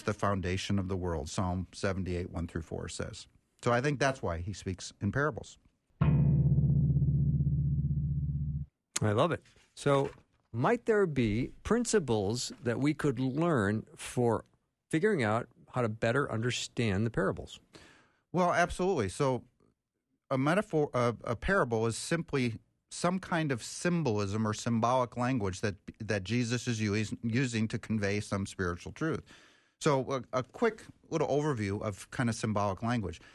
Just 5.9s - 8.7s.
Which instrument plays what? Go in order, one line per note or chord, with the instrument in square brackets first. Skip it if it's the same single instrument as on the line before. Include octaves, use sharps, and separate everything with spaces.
[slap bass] F1 D2 C3 E3